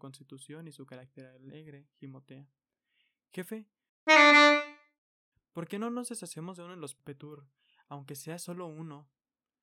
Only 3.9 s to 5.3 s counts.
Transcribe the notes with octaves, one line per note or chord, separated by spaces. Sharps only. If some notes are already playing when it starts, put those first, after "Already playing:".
D#4
D4
D4